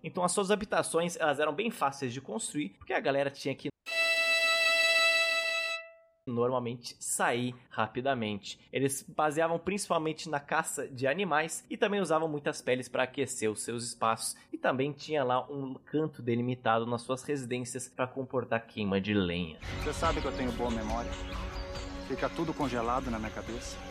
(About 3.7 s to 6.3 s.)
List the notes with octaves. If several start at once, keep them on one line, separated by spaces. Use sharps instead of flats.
E5 E6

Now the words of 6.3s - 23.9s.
normalmente sair rapidamente. Eles baseavam principalmente na caça de animais e também usavam muitas peles para aquecer os seus espaços e também tinha lá um canto delimitado nas suas residências para comportar queima de lenha. Você sabe que eu tenho boa memória. Fica tudo congelado na minha cabeça.